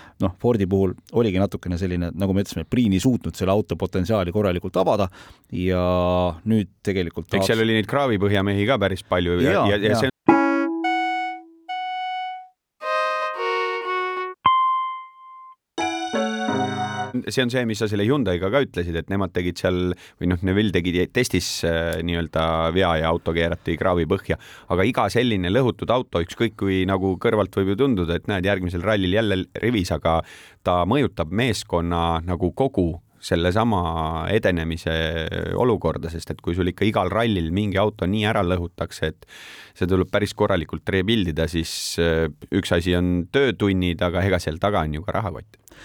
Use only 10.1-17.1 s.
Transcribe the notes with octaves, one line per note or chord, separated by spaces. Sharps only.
C#4 E4 G#5
F#5
F#5
C5 D#5
F#4 A#4
F#4
C6
E4 F#5 G#5 D7
A3 C#5
G#2 C3